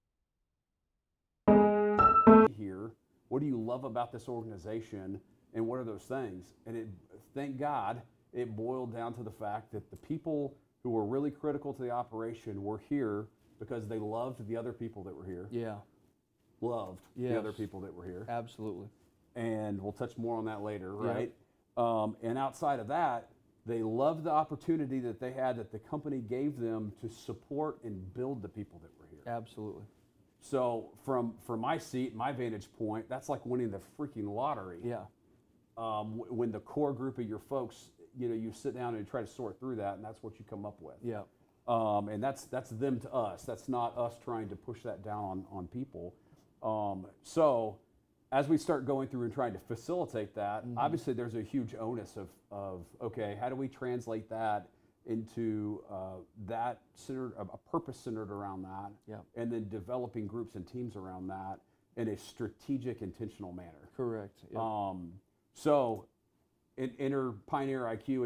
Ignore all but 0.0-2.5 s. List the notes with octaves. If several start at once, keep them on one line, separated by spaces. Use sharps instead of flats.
G#3
E6
A3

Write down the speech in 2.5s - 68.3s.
here? What do you love about this organization? And what are those things? And it, thank God, it boiled down to the fact that the people who were really critical to the operation were here because they loved the other people that were here, Yeah. loved Yes. the other people that were here Absolutely. and we'll touch more on that later, right? Um, and outside of that, they loved the opportunity that they had that the company gave them to support and build the people that were here. Absolutely. So from from my seat, my vantage point, that's like winning the freaking lottery. Yeah. Um, when the core group of your folks, you know, you sit down and try to sort through that, and that's what you come up with. Yeah. Um, and that's that's them to us. That's not us trying to push that down on, on people. Um, so as we start going through and trying to facilitate that, Mm-hmm. obviously there's a huge onus of, of okay, how do we translate that into uh, that centered a purpose centered around that, Yeah. and then developing groups and teams around that in a strategic, intentional manner. Correct. Um, so, in, enter Pioneer IQ